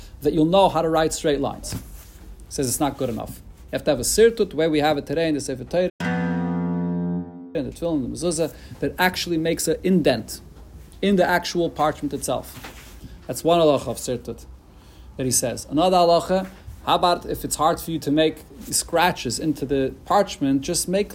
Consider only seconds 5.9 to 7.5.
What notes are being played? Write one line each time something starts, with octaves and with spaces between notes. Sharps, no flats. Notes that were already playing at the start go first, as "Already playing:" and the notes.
F2 B3